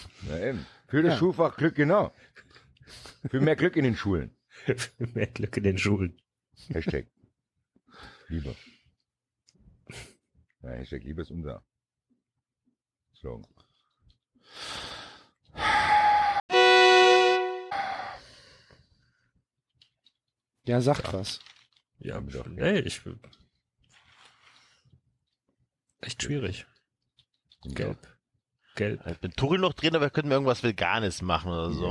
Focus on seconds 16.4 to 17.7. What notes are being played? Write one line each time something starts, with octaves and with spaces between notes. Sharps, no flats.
F#4 B4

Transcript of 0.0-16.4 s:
Na eben. Für das Ja. Schulfach Glück, genau. Für mehr Glück in den Schulen. Mehr Glück in den Schulen. Hashtag. Liebe. Ja, Hashtag Liebe ist unser Slogan.